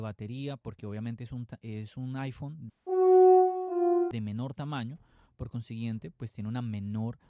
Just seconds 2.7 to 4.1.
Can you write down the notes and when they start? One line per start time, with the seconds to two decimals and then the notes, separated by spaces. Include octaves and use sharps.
2.88 F#4
3.68 F4